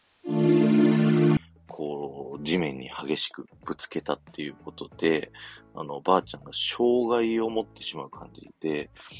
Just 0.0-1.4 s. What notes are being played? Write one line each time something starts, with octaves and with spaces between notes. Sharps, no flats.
D#3 A3 D4 F4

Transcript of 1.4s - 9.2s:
こう、地面に激しくぶつけたっていうことで、あの、ばあちゃんが障害を持ってしまう感じで、